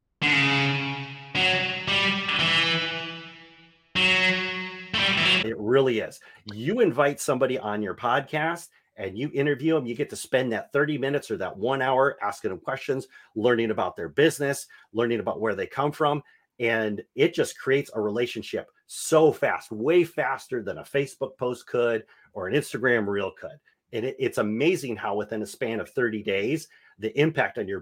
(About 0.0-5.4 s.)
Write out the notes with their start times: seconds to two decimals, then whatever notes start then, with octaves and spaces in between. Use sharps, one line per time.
0.23 D3
0.33 C#3
1.36 F#3
1.88 G3
2.39 E3
3.96 F#3
4.94 A3
4.99 G3
5.18 E3
5.25 F#3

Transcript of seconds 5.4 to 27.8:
It really is. You invite somebody on your podcast and you interview them, you get to spend that 30 minutes or that one hour asking them questions, learning about their business, learning about where they come from. And it just creates a relationship so fast, way faster than a Facebook post could or an Instagram reel could. And it, it's amazing how within a span of 30 days, the impact on your